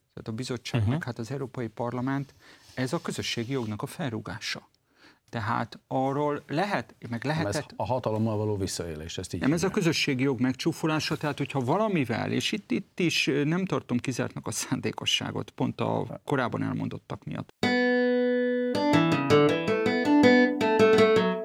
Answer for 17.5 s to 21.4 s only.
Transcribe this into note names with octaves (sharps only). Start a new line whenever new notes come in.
B3
D4
E3
C#3
D3
E3
A3
B3
D4
B3
A3
A3
B3
A3
F#3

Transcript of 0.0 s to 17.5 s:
tehát a bizottság, uh-huh. hát az Európai Parlament, ez a közösségi jognak a felrúgása. Tehát arról lehet, meg lehetett... Ez a hatalommal való visszaélés, ezt így Nem, ez a közösségi jog megcsúfolása, tehát hogyha valamivel, és itt, itt is nem tartom kizártnak a szándékosságot, pont a korábban elmondottak miatt,